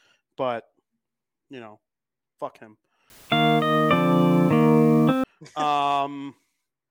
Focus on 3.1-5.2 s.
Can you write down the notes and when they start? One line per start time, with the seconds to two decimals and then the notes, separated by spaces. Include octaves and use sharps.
3.32 D#3 A#3 F5
3.62 D#5
3.91 D3 F3 C4 D5
4.51 D#3 A#3
5.09 C4